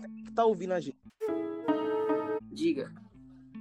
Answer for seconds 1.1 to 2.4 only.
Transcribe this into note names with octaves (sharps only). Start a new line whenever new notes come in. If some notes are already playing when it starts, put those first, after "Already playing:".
A4
E4 G#4
A#4
D#4 A4
D#4